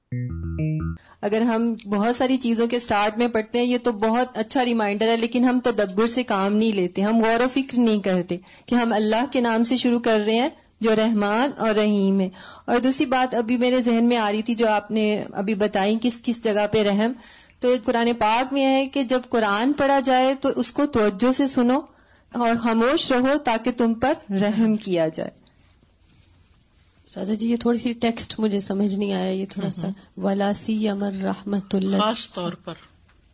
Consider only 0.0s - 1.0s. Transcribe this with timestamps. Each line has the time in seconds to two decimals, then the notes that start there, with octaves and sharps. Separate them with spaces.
0.12 B2
0.30 E2
0.43 E2
0.59 D#3
0.80 E2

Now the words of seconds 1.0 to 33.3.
اگر ہم بہت ساری چیزوں کے سٹارٹ میں پڑھتے ہیں یہ تو بہت اچھا ریمائنڈر ہے لیکن ہم تدبر سے کام نہیں لیتے ہم غور و فکر نہیں کرتے کہ ہم اللہ کے نام سے شروع کر رہے ہیں جو رحمان اور رحیم ہے اور دوسری بات ابھی میرے ذہن میں آ رہی تھی جو آپ نے ابھی بتائی کس کس جگہ پہ رحم تو قرآن پاک میں ہے کہ جب قرآن پڑھا جائے تو اس کو توجہ سے سنو اور خاموش رہو تاکہ تم پر رحم کیا جائے سادہ جی یہ تھوڑی سی ٹیکسٹ مجھے سمجھ نہیں آیا یہ تھوڑا سا ولاسی امر رحمت اللہ خاص طور پر